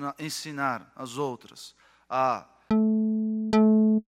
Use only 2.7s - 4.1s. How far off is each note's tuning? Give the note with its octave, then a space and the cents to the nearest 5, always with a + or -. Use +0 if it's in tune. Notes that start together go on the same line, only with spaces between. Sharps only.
A3 -15
A3 -25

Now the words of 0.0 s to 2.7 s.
ensinar as outras a